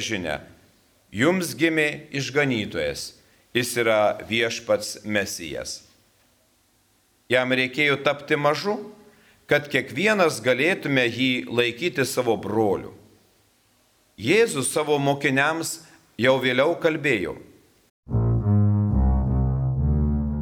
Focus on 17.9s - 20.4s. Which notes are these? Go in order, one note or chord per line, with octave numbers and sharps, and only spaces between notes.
A#1
G#2
C2
C2
D2